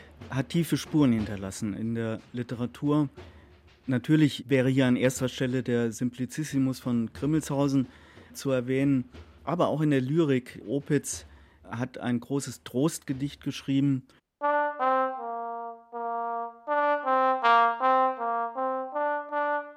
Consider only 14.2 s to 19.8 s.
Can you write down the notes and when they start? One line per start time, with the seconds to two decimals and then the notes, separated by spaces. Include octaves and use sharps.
14.42 D4
14.80 C4
15.18 A#3
15.93 A#3
16.68 D4
17.05 C4
17.43 A#3
17.81 C4
18.19 A#3
18.56 C4
18.94 D4
19.31 D4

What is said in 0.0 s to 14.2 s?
hat tiefe Spuren hinterlassen in der Literatur. Natürlich wäre hier an erster Stelle der Simplicissimus von Grimmelshausen zu erwähnen, aber auch in der Lyrik. Opitz hat ein großes Trostgedicht geschrieben